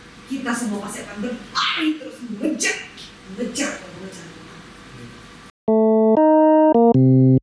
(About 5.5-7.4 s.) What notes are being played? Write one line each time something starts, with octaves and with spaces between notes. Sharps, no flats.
A3
D#4
A#3
C3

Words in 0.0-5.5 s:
kita semua pasti akan berlari terus mengejar mengejar dan mengejar Tuhan